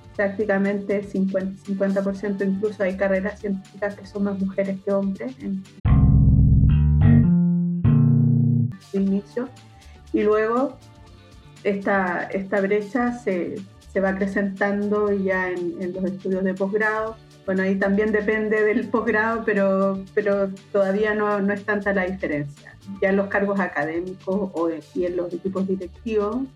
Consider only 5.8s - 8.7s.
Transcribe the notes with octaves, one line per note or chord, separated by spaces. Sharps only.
D1 C2
D2
G1 D3 D#3 A#3
F3
A#2 D3